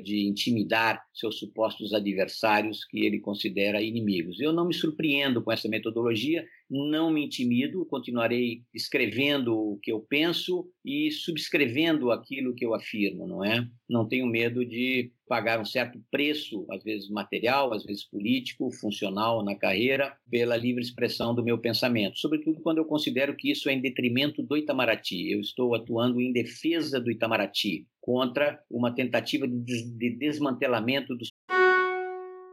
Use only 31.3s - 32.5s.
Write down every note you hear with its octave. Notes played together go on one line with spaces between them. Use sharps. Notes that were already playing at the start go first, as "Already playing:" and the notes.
F#4